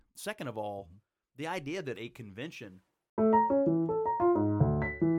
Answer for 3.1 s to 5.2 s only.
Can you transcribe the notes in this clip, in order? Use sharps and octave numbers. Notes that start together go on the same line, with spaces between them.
A3
A#5
C#4
E3
A4
A#5
F4
G#2
D2
B6
E3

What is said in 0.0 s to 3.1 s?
Second of all, mm-hmm. the idea that a convention